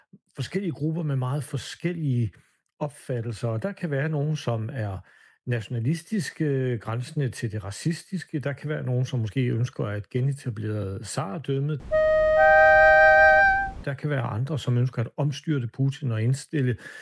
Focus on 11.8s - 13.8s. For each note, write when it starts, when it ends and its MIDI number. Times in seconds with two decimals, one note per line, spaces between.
11.92 13.39 75
12.39 13.68 79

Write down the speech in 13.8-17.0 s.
Der kan være andre, som ønsker at omstyrte Putin og indstille,